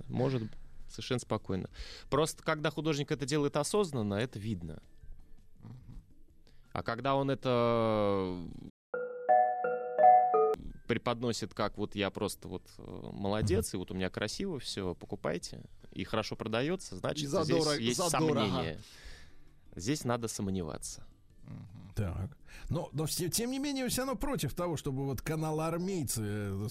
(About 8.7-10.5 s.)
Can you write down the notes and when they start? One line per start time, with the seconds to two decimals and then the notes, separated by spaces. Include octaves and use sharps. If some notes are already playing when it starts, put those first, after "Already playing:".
8.94 B4
9.29 D#5 F#5
9.64 B4
9.99 D#5 F#5
10.34 A4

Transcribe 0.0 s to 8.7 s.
Может. Совершенно спокойно. Просто когда художник это делает осознанно, это видно. А когда он это